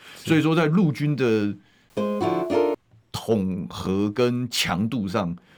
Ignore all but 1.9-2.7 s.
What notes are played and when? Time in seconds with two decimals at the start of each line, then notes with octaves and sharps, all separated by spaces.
1.97 G#3 C5
2.21 D3 F3 E4 F#4
2.50 D4 D#4 F4 A4 A#4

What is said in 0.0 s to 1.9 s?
所以说，在陆军的